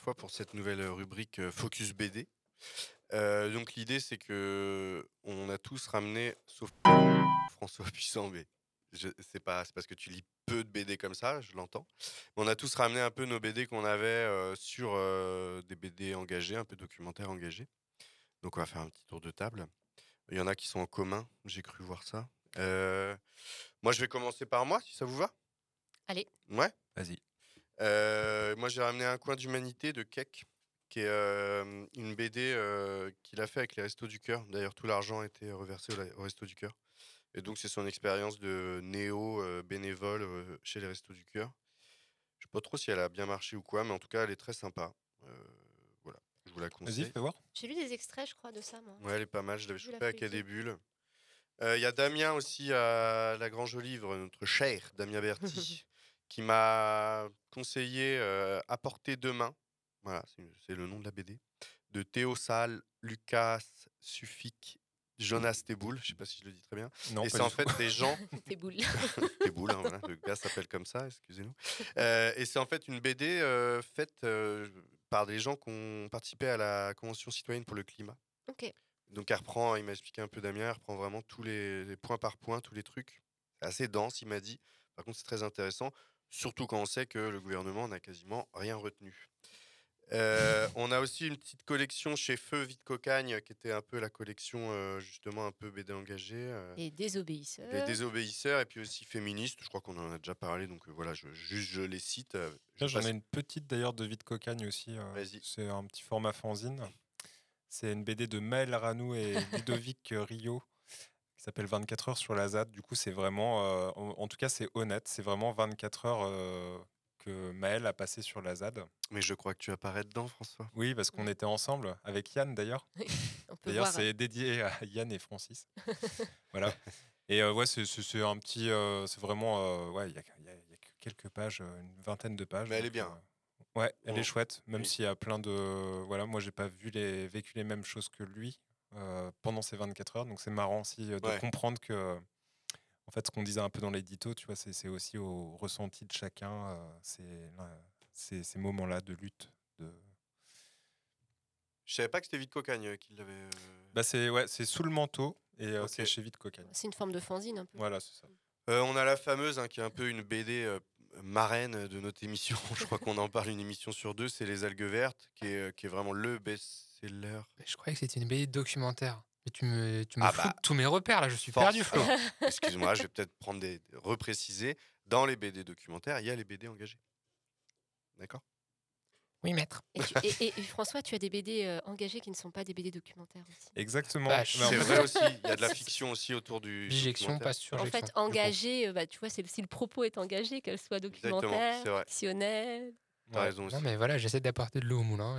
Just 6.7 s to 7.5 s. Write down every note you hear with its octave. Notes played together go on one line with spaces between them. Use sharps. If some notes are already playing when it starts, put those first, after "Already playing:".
C3 D#3 F#3 G5 B5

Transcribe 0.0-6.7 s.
fois pour cette nouvelle rubrique euh, Focus BD. Euh, donc l'idée, c'est que on a tous ramené, sauf